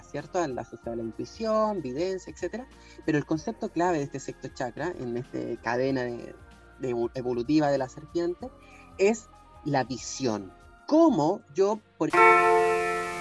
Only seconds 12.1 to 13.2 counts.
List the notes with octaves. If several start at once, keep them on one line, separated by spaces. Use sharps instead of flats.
F3 A4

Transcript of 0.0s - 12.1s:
¿cierto? Al asociado a la intuición, videncia, etc. Pero el concepto clave de este sexto chakra, en esta cadena de, evolutiva de la serpiente, es la visión. Cómo yo, por